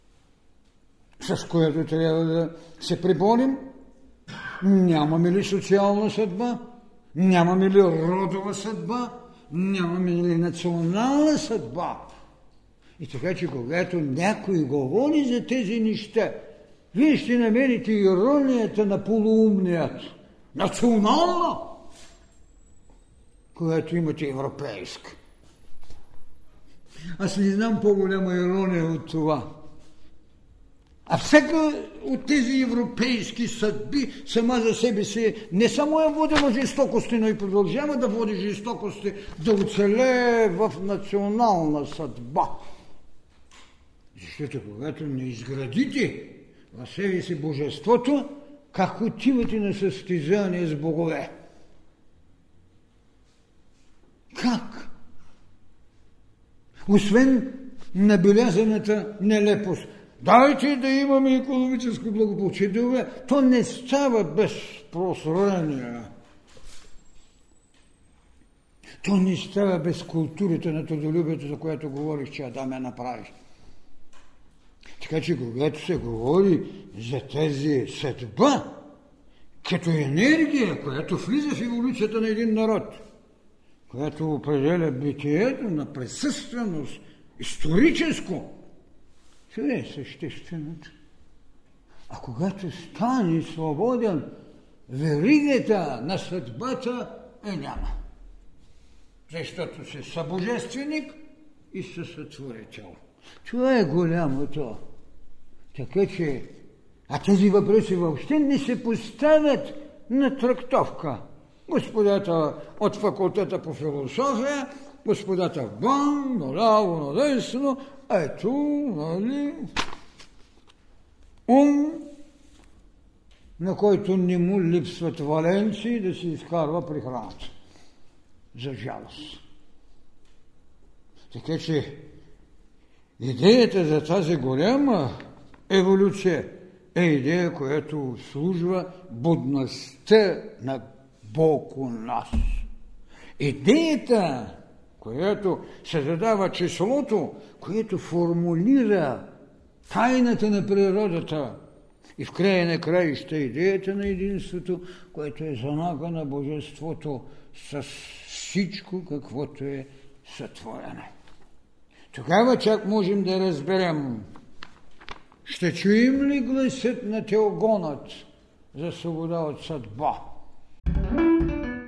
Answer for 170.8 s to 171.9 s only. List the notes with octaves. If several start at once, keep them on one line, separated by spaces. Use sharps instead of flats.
F#3
G3
F#3
D4
E4
E4
D4
B3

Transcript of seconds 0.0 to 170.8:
с която трябва да се приборим? Нямаме ли социална съдба? Нямаме ли родова съдба? Нямаме ли национална съдба? И така, че когато някой говори за тези неща, вие ще намерите иронията на полуумният. Национална! Когато имате европейска. Аз не знам по-голяма ирония от това. А всяка от тези европейски съдби сама за себе си не само е водила жестокости, но и продължава да води жестокости, да оцелее в национална съдба. Защото когато не изградите в себе си божеството, как отивате на състезание с богове? Как? Освен набелязаната нелепост. Дайте да имаме економическо благополучие. Добре, то не става без просрение. То не става без културата на трудолюбието, за което говорих, че Адам я направи. Така че, когато се говори за тези съдба, като енергия, която влиза в еволюцията на един народ, която определя битието на присъственост, историческо, това е същественото. А когато стане свободен, веригата на съдбата е няма. Защото си събожественик и съсътворител. Това е голямото. Така че, а тези въпроси въобще не се поставят на трактовка. Господата от факултета по философия, господата в бан, наляво, надесно, ето, нали, ум, на който не му липсват валенции да си изкарва при храната. За жалост. Така че идеята за тази голяма еволюция е идея, която служва будността на Бог у нас. Идеята, която се задава числото, което формулира тайната на природата и в края на краища идеята на единството, което е знака на Божеството с всичко, каквото е сътворено. Тогава чак можем да разберем ще чуем ли гласът на Теогонът за свобода от съдба?